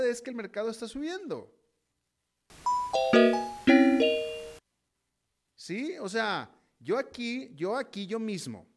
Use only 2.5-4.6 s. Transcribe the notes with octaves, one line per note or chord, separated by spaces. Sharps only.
B5
C5 E5 G5
A#3 F#4 A#4 B4 D#5 E5
G#5
C4 C#4 E4 C#5 G5
A#4 D#5 F7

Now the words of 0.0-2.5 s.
es que el mercado está subiendo.